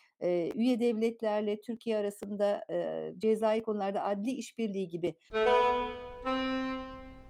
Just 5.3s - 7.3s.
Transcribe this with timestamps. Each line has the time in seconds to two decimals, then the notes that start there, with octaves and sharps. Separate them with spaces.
5.34 A3
5.46 B3
6.26 C4